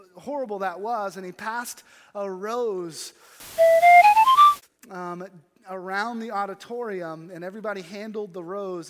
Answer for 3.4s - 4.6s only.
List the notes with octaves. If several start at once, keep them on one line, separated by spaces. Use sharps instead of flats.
E5
F5
G#5
A5
C6
D6